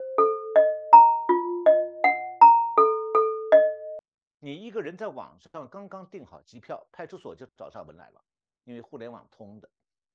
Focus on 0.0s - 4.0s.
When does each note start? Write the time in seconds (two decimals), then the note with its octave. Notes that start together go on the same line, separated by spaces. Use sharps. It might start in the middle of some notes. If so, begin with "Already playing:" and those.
Already playing: C5
0.18 A4
0.56 D#5
0.93 A#5
1.29 F4
1.66 D#5
2.04 F#5
2.41 A#5
2.78 A4
3.15 A4
3.52 D#5